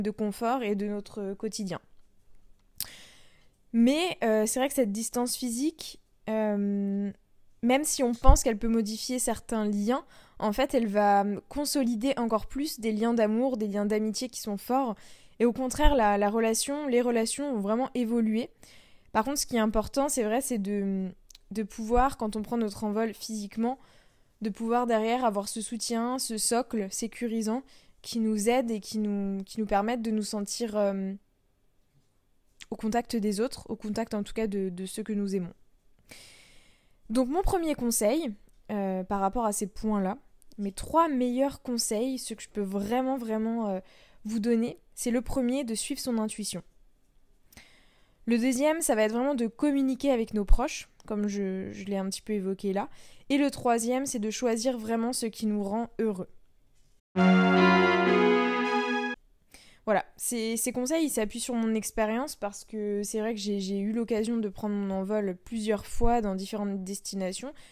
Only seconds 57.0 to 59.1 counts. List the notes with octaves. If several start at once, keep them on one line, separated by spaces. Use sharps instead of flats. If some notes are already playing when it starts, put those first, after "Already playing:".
F#2 F#3 F5
F4 B5
B3 G#4
G#5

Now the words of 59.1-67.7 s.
Voilà, ces, conseils, ils s'appuient sur mon expérience parce que c'est vrai que j'ai eu l'occasion de prendre mon envol plusieurs fois dans différentes destinations,